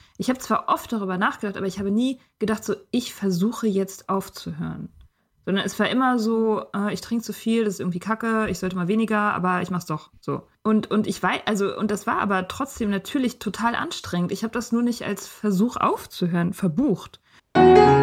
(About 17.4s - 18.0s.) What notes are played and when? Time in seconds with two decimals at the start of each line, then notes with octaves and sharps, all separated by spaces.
17.55 E2 F#4
17.75 G#4
17.85 C#3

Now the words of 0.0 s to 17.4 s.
Ich habe zwar oft darüber nachgedacht, aber ich habe nie gedacht, so ich versuche jetzt aufzuhören. Sondern es war immer so, äh, ich trinke zu viel, das ist irgendwie kacke, ich sollte mal weniger, aber ich mach's doch so. Und, und ich weiß, also, und das war aber trotzdem natürlich total anstrengend. Ich habe das nur nicht als Versuch aufzuhören verbucht.